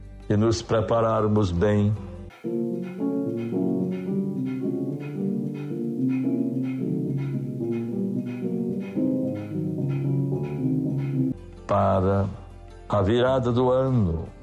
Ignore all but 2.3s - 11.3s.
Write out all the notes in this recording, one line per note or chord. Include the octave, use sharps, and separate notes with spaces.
F3 A#3
F#3
A3 C#4
A#2
F#3 A#3 C#4 E4
F#2
D3 G3
C3
F3 G#3 C#4 F#4
D3
G3 A#3
D3
F3 A#3
C3
F3 A#3 C#4 E4
C3
D#3 F#3 A3
C#2
B2 G#3
A#2
G3 B3
B2
F#3 A#3
G2
E3 G#3 C4 D#4
G#2
D#3 F#3
C#2
C#3 F#3
D2
C3 D#3
C#2
C3 E3